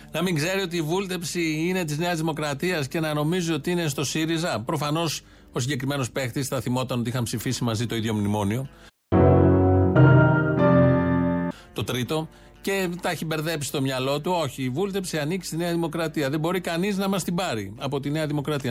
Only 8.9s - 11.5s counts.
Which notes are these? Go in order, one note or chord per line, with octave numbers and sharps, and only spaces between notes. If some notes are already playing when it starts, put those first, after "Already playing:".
F#2 C#3 F#3 B3 E4
C3 D#3 D#4 F6
F2 D5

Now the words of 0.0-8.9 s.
Να μην ξέρει ότι η βούλτεψη είναι της Νέας Δημοκρατίας και να νομίζει ότι είναι στο ΣΥΡΙΖΑ. Προφανώς ο συγκεκριμένος παίχτης θα θυμόταν ότι είχαν ψηφίσει μαζί το ίδιο μνημόνιο,